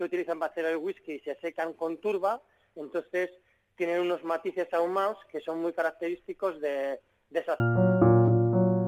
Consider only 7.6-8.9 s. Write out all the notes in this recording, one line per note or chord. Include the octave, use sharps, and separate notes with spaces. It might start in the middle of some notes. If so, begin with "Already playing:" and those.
Already playing: A#2 F6
F#3
A#2
A#2
F#3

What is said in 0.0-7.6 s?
utilizan para hacer el whisky se secan con turba, entonces tienen unos matices ahumados que son muy característicos de, esa